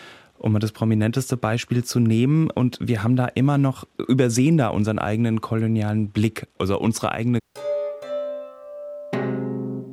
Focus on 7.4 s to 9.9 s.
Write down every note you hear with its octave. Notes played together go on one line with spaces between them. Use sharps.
G#3 D4 G#4
C4 D5 E5
C3 F#3 G#3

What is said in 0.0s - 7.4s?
um mal das prominenteste Beispiel zu nehmen. Und wir haben da immer noch, übersehen da unseren eigenen kolonialen Blick, also unsere eigene